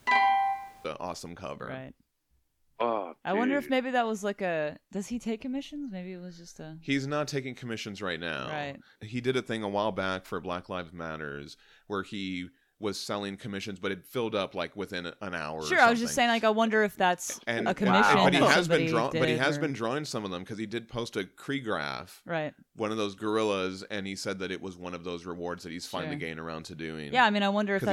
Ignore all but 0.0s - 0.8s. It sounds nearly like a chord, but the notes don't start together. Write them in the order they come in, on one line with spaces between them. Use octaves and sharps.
B5 G5 C6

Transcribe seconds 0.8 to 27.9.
an awesome cover. Right. Oh, I wonder if maybe that was like a. Does he take commissions? Maybe it was just a. He's not taking commissions right now. Right. He did a thing a while back for Black Lives Matters where he was selling commissions, but it filled up like within an hour. or Sure, I was just saying, like, I wonder if that's And a commission. Wow. but he has been somebody draw- but he has or- been drawing some of them because he did post a Kriegaffe, Right. one of those gorillas, and he said that it was one of those rewards that he's finally Sure. getting around to doing. Yeah, I mean, I wonder if that's.